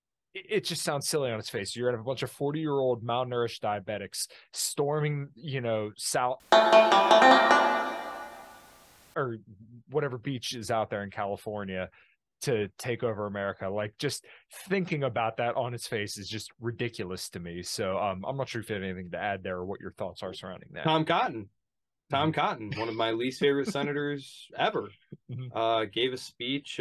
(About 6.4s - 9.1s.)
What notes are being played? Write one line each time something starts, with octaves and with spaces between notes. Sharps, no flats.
A3
A3
G3
A3
C4
A#3
D4